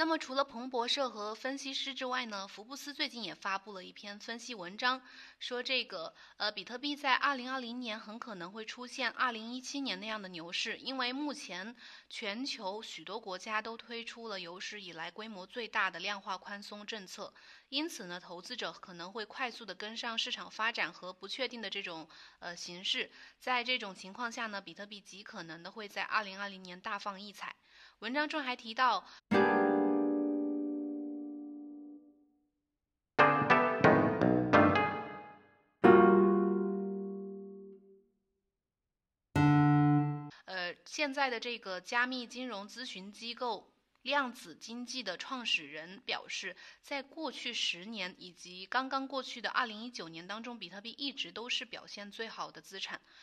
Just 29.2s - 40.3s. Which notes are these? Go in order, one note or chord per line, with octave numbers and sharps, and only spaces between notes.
A#3 B3 D4 G4 G#4
D3 A#3 C4 D4 G#4 C5
B3 G4 A4 E5
F2 A2 D#3 G#3 B3 D#4
B1
G2 D#3 G3 A3 F4
G#4
G3 A#3 F4 F#4
D3